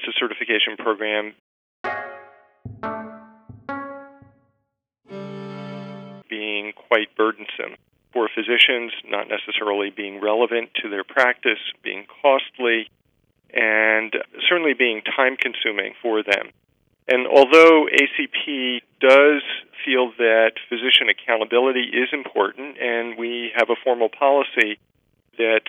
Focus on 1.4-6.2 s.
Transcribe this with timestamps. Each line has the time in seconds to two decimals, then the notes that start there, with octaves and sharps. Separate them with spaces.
1.84 F#4 G#4 C#5 D#5 F5
2.83 A3 D4
3.69 C#4
5.09 C#3 G3 A4